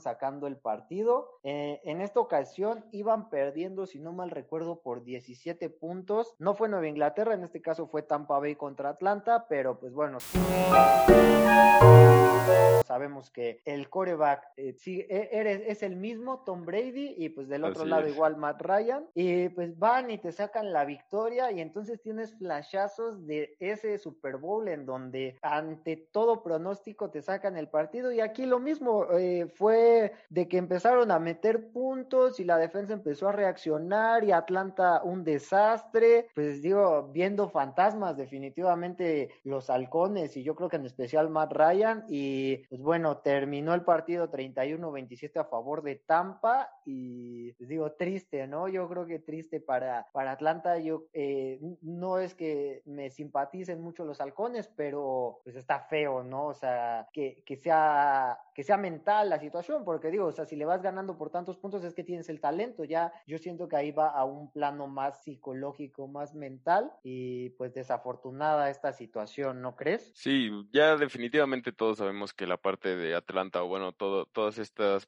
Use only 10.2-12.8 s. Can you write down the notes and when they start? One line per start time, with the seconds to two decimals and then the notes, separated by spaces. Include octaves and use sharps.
10.35 D2 C#3 F3 F#3
10.72 E5 G5 D#6
11.08 G#3 A3 C#4 D4 F#4 A#4 D5
11.46 G#5 A#5
11.81 C2 A#2 C#4 D4 F#4 A#4 D#5 C6
12.46 C#5 E5 A5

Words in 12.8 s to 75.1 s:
sabemos que el coreback eh, sí, e, eres, es el mismo Tom Brady y pues del otro lado igual Matt Ryan y pues van y te sacan la victoria y entonces tienes flashazos de ese Super Bowl en donde ante todo pronóstico te sacan el partido y aquí lo mismo eh, fue de que empezaron a meter puntos y la defensa empezó a reaccionar y Atlanta un desastre, pues digo, viendo fantasmas definitivamente los halcones y yo creo que en especial Matt Ryan y pues bueno, terminó el partido 31-27 a favor de Tampa y les digo, triste, ¿no? Yo creo que triste para, para Atlanta. Yo eh, no es que me simpaticen mucho los halcones, pero pues está feo, ¿no? O sea, que, que sea que sea mental la situación, porque digo, o sea, si le vas ganando por tantos puntos es que tienes el talento, ya yo siento que ahí va a un plano más psicológico, más mental y pues desafortunada esta situación, ¿no crees? Sí, ya definitivamente todos sabemos que la parte de Atlanta o bueno, todo, todas estas